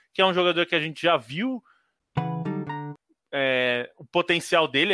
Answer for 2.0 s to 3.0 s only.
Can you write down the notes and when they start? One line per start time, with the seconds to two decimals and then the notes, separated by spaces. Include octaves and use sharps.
2.17 C#3 E3 B4 F#5
2.45 D3 F#3 G3 D#4 A4
2.67 D3 A#5